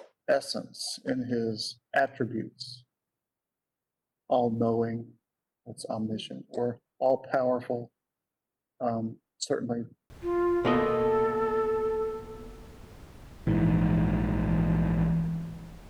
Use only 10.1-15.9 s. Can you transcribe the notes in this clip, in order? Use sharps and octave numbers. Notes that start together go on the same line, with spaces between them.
F4
B2 A#3 A4 D#5
A#1 G#2 E3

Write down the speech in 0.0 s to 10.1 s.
essence, in his attributes. All knowing, that's omniscient, or all powerful. Um, certainly,